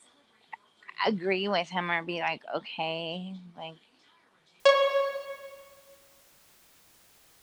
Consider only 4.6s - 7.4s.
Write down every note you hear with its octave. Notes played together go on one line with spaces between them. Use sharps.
C#5 C#6